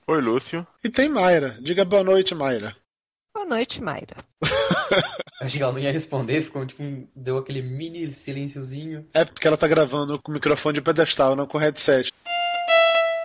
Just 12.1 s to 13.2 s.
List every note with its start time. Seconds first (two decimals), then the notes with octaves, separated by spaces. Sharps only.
12.27 F5
12.68 E5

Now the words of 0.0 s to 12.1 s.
Oi, Lúcio. E tem Mayra. Diga boa noite, Mayra. Boa noite, Mayra. Acho que ela não ia responder, ficou tipo, deu aquele mini silênciozinho. É porque ela tá gravando com o microfone de pedestal, não com headset.